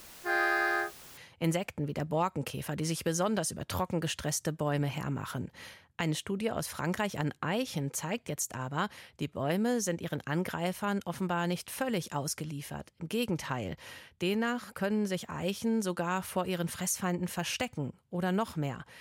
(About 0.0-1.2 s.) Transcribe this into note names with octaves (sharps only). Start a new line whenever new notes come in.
F4 G#4 D#5 G5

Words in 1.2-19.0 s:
Insekten wie der Borkenkäfer, die sich besonders über trocken gestresste Bäume hermachen. Eine Studie aus Frankreich an Eichen zeigt jetzt aber, die Bäume sind ihren Angreifern offenbar nicht völlig ausgeliefert. Im Gegenteil. Demnach können sich Eichen sogar vor ihren Fressfeinden verstecken oder noch mehr.